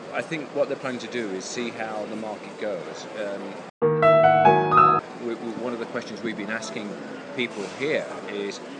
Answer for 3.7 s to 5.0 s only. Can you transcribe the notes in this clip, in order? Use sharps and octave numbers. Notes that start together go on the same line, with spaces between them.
D#3 A#3
E5
F#5
D#3 F#3 A#3 G#5
D#6
E6